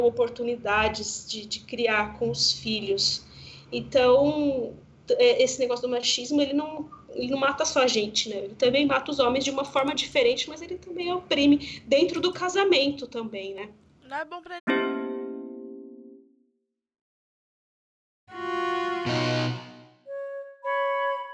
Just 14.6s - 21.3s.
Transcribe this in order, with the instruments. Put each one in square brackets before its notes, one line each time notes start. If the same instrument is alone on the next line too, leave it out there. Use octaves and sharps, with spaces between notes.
[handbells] A#3 B3 C#4 E4 G4 C5
[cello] F4 F#4
[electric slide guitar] B2 D#4
[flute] C#5
[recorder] C#5 [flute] B5